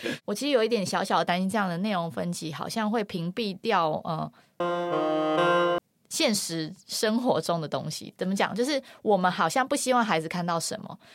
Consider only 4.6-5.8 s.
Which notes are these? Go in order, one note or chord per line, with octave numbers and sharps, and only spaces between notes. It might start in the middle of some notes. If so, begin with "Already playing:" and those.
Already playing: F3
D#3
F3